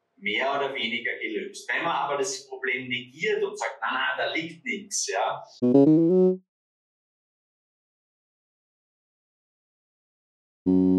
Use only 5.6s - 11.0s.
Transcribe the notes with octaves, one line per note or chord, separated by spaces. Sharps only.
B2
C#3
D#3
E3
F#3
F#2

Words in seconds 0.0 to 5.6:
mehr oder weniger gelöst. Wenn man aber das Problem negiert und sagt, na, na, da liegt nichts, ja,